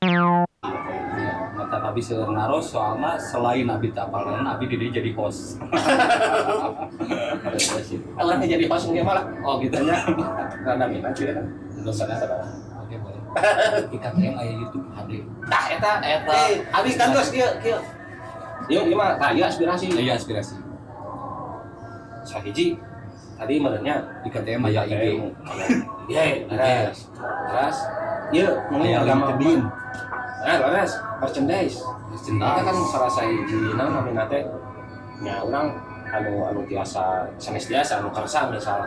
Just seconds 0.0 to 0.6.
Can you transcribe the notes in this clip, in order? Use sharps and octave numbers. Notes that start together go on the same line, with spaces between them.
F#3
F3